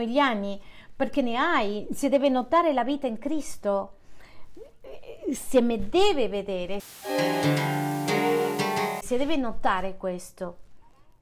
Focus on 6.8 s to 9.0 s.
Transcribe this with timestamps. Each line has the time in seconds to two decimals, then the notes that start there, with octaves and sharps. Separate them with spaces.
7.04 D4 G4 C5 D#5 G#5
7.18 E3 F#3
7.43 D3 E3
7.57 F3 G3
8.08 F#3 G#3 D4 F#4 A#4
8.59 G3 A3
8.76 F#3 G#3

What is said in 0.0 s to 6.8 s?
gli anni, perché ne hai, si deve notare la vita in Cristo. Si deve vedere,